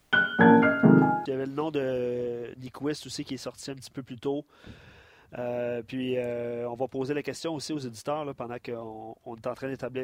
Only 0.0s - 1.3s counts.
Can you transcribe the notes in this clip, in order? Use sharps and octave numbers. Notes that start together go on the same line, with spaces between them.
F6 F#6 G7
A#1 E3 C#4 A#4 A5 G#6
D#5 F6 C7
C3 D#3 F3 G#3 A3
G#5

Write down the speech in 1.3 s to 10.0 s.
Il y avait le nom de Nyquist aussi qui est sorti un petit peu plus tôt. puis on va poser la question aussi aux éditeurs pendant qu'on est en train d'établir